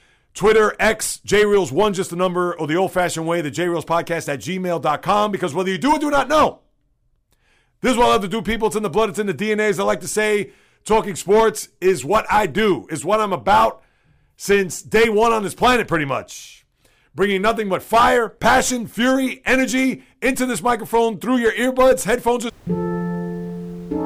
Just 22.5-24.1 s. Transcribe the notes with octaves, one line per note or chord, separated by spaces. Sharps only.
F3 A4
C#4 D#4 A4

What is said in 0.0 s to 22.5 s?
Twitter, X, JReels1, just the number, or the old fashioned way, the JReels Podcast at gmail.com. Because whether you do or do not know, this is what I love to do, people. It's in the blood, it's in the DNA, as I like to say. Talking sports is what I do, is what I'm about since day one on this planet, pretty much. Bringing nothing but fire, passion, fury, energy into this microphone through your earbuds, headphones, or